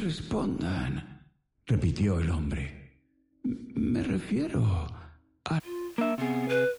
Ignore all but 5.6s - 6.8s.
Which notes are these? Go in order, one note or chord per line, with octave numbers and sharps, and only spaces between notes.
F4
A#3 D4 E5
C3 B3 G#4
B4